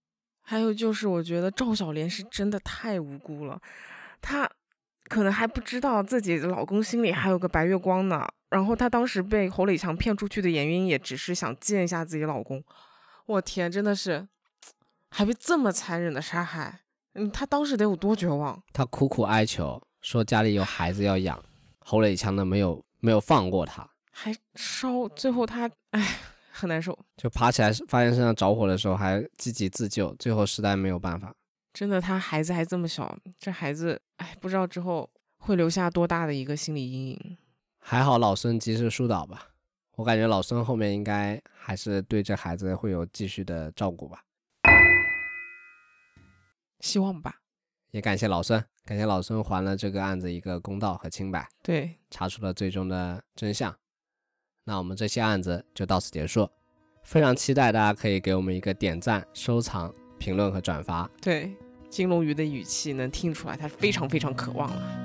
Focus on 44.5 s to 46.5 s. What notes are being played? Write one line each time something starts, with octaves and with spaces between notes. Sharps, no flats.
B6 D#7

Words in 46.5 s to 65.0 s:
希望吧。也感谢老孙，感谢老孙还了这个案子一个公道和清白，对，查出了最终的真相。那我们这期案子就到此结束，非常期待大家可以给我们一个点赞、收藏、评论和转发，对，金龙鱼的语气能听出来，他非常非常渴望了。